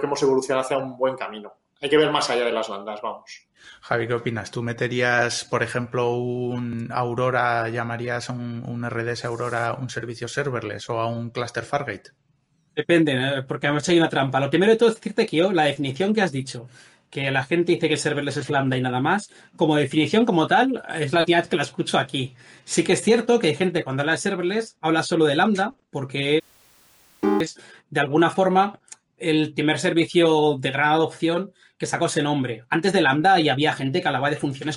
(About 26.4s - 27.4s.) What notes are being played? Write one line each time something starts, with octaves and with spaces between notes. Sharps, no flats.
G#3 D#4 G4